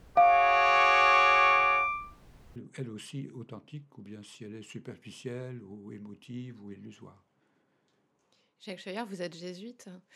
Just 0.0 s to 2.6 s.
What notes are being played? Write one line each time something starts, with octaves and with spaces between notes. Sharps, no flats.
F#4 G#4 C#5 F5 D6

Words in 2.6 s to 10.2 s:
elle, aussi authentique ou bien si elle est superficielle ou émotive ou illusoire? Jacques Scheuer, vous êtes jésuite,